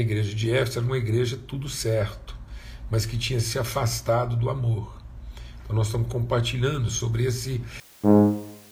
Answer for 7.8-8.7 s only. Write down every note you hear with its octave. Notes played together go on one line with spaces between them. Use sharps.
G#2